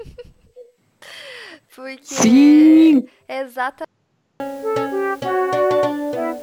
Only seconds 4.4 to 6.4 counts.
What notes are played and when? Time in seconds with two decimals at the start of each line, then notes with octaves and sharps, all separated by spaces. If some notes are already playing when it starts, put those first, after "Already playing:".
Already playing: C#4
4.61 A4
4.76 C#4
4.92 G4
5.22 C#4 F#4
5.53 D4
5.71 D4
5.83 D4
6.13 B3 E4